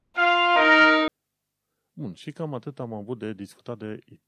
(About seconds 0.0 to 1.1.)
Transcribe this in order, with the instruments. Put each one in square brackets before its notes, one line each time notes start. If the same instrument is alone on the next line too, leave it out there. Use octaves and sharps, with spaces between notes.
[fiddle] F4 [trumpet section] F5
[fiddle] D#4 [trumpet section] A#4